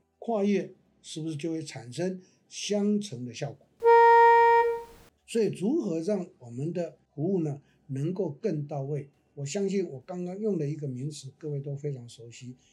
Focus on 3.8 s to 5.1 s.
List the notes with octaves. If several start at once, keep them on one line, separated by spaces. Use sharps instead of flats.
A#4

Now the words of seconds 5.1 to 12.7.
所以，如何让我们的服务呢，能够更到位？我相信我刚刚用的一个名词，各位都非常熟悉，